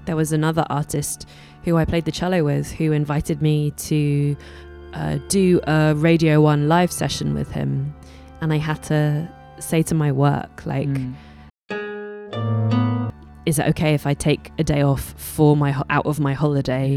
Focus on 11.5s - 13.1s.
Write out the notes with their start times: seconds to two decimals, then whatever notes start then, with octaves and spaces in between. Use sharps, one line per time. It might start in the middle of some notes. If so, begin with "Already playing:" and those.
11.70 G#3
12.33 A2 A#3 D5
12.71 B3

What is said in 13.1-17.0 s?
is it okay if I take a day off for my out of my holiday